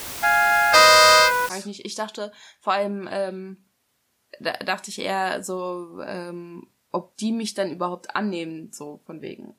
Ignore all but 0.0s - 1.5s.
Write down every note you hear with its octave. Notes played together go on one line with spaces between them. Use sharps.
F5 G#5
B4 C5 D#5